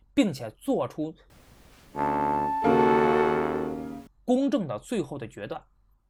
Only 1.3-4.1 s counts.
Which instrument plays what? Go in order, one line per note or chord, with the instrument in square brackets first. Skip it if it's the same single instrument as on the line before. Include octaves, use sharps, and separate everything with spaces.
[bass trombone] D2 [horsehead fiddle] C#4 [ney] A5
[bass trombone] D#2 [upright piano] C#3 A#3 [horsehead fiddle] F#4 A4